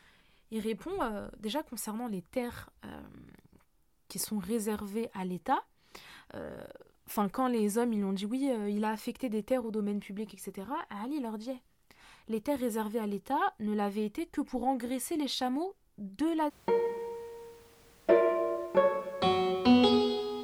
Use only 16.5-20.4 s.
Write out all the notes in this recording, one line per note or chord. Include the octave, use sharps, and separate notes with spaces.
A#4
F4 A#4 D5 E5
A4 C#5
F#3
B3
G#4